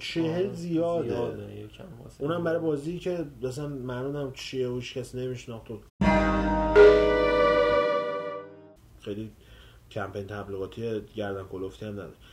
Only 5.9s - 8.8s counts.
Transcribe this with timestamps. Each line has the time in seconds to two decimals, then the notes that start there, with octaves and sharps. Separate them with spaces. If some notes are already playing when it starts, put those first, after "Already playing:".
6.01 G#1 G2 D#3 G3
6.76 G#4 B4 D5